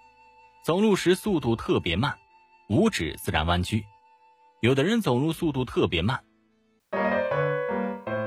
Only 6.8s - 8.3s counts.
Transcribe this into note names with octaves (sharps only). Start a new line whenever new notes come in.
G3 A#3 C#5 D#5
D#5
C5 D5
D3 B4 C#5
G3 A#3
A2 C5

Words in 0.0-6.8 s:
走路时速度特别慢，五指自然弯曲。有的人走路速度特别慢，